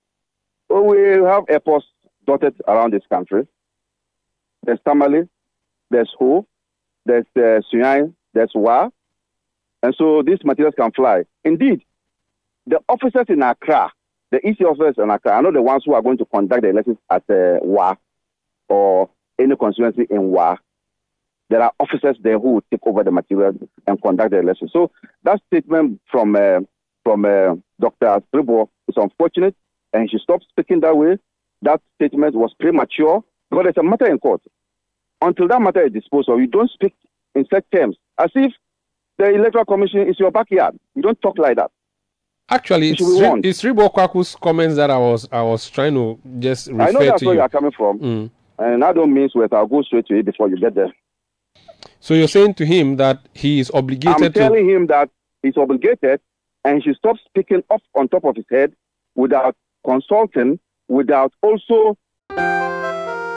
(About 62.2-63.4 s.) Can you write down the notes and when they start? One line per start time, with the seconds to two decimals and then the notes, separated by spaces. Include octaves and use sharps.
62.30 G4
62.37 F3 F4 G5
62.60 C5
62.83 E5
63.07 A#4